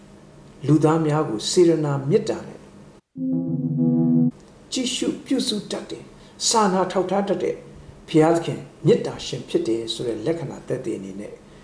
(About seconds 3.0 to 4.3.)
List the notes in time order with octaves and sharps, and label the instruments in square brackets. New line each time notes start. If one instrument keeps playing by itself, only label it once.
[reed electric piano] E3 [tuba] C4
[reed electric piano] E3
[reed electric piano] D3 [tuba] B3
[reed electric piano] D3
[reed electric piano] E3 [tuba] B3
[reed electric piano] E3
D3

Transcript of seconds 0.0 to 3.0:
လူသားများကိုစေရနာမေတ္တာနဲ့